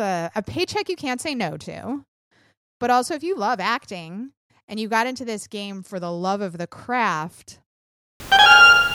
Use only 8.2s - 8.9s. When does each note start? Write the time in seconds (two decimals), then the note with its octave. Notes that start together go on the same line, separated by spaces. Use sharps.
8.32 G5
8.39 G#5
8.46 F6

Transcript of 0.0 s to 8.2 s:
a, a paycheck you can't say no to. But also, if you love acting and you got into this game for the love of the craft,